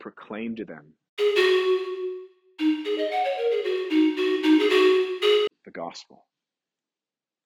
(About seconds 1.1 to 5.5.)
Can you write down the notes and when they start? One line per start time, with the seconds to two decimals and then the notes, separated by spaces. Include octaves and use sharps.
1.18 G#4
1.36 F#4
2.59 D#4
2.85 G#4
2.98 D#5
3.11 F#5
3.25 C#5
3.38 A#4
3.51 G#4
3.64 F#4
3.90 D#4
4.17 F#4
4.43 D#4
4.59 G#4
4.70 F#4
5.22 G#4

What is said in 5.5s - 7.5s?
the gospel.